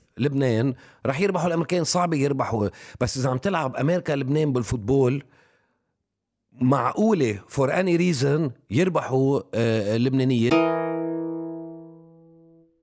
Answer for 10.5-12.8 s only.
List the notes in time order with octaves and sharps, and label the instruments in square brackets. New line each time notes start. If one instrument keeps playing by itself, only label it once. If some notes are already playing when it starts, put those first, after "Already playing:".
[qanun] E3 A#4 D#5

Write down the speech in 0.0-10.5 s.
لبنان رح يربحوا الامريكان صعب يربحوا. بس إذا عم تلعب أمريكا لبنان بال football معقولة for any reason يربحوا آه، اللبنانية.